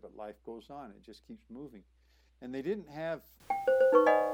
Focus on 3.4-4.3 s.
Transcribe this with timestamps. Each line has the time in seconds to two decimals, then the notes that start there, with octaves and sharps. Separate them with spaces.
3.50 G5
3.68 C5
3.80 C5
3.92 D#4 B4 C#6
4.06 D5 D#5 F#5 G#5 B5 D#6